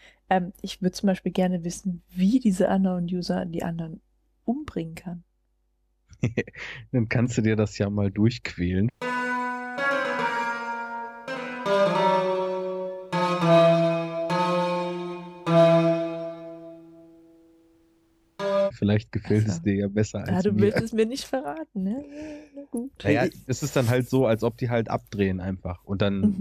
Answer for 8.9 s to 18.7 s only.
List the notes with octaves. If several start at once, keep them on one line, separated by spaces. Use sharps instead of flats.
B3
C#4
C4
B3
A#3
C4
B3
G3
F3
F#3
F3
E3
F3
E3
G3